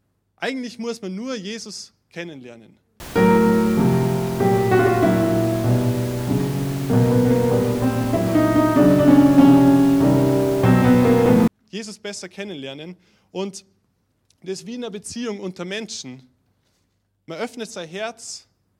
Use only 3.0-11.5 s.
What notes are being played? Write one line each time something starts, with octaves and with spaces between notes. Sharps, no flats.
A2 F#3 A#4
C3 F3
A#2 F#3 G4
F#4
F4
F#4
A#2 F#3 E4
B2 G3
C#3 F#3
B2 F#3 A#3
B3
B3
A#3
A#2 G3 B3
C4
A#2 F#3 E4
D#4
D#4
C#3 F#3 D4
D4
C#4
C3 F3 C#4
C3 D#3 G3
B2 F#3 C4
B3
A#3
A2 F3 B3